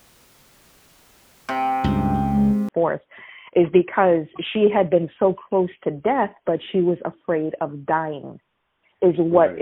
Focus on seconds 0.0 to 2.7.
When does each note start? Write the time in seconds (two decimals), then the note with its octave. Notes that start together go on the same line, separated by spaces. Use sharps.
1.49 C3
1.84 C#2 G2
2.33 G#3